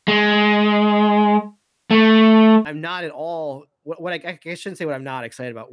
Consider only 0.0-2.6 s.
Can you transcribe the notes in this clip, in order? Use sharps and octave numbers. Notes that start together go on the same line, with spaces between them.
G#3
A3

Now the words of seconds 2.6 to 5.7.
I'm not at all what, what I, I shouldn't say what I'm not excited about.